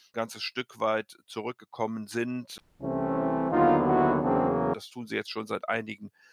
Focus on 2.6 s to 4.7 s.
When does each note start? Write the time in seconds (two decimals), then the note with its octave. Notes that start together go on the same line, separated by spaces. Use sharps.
2.81 C2 C3 E3 A3 C4 C#4
3.51 D#2 D3 F#3 B3 D#4 F4
3.86 E4 F#4
4.21 E2 C#3 F#3 A#3 C4 D4